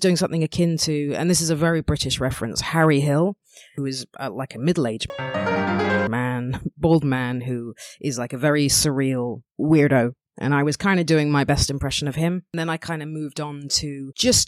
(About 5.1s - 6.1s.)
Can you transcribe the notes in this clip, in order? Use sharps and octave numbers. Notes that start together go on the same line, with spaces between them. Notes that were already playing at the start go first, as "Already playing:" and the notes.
Already playing: C#5
C3
G2 D#5
G2 A#4
G4
G2 F4
G3 G#4
C5